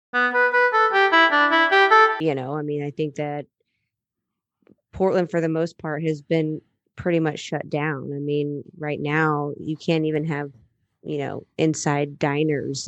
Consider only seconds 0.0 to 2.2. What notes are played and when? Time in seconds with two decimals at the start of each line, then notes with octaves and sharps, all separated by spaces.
0.14 B3
0.34 B4
0.53 B4
0.73 A4
0.93 G4
1.12 E4
1.32 D4
1.52 E4
1.72 G4
1.91 A4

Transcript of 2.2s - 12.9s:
You know, I mean, I think that Portland for the most part has been pretty much shut down. I mean, right now you can't even have, you know, inside diners.